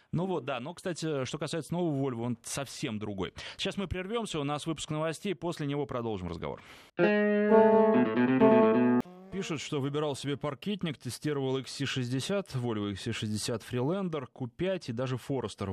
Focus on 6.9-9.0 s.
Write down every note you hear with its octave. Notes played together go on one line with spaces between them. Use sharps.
F3
G#3
A3
B2
A2
B2
C3
C3 A3
B2
A2
B2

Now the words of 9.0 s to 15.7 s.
Пишут, что выбирал себе паркетник, тестировал XC60, Volvo XC60 Freelander, Q5 и даже Forester.